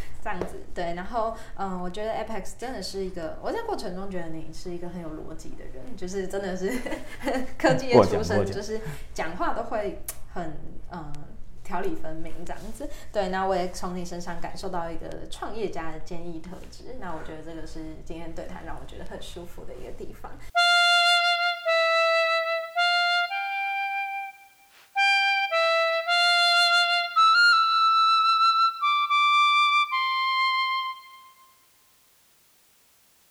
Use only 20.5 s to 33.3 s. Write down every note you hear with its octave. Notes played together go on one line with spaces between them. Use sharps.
F5
E5
F5
G5
G5
E5
F5
E6
F6
E6
D6
D6
C6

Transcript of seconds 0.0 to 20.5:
这样子对。然后，嗯，我觉得 Apex 真的是一个，我在过程中觉得你是一个很有逻辑的人，就是真的是 科技业出身，就是讲话都会很嗯。条理分明这样子，对，那我也从你身上感受到一个创业家的坚毅特质，那我觉得这个是今天对谈让我觉得很舒服的一个地方，